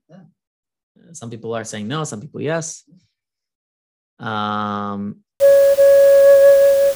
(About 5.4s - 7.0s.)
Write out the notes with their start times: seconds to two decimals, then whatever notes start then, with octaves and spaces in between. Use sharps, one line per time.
5.41 C#5
5.77 C#5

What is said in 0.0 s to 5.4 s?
yeah. Some people are saying no, some people yes. Um,